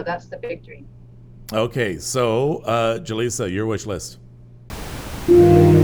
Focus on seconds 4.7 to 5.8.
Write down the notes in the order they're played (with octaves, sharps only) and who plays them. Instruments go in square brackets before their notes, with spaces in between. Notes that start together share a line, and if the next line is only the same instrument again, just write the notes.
[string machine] G2 D#3 [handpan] F4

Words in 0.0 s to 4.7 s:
That's the big dream. Okay, so uh, Jaleesa, your wish list.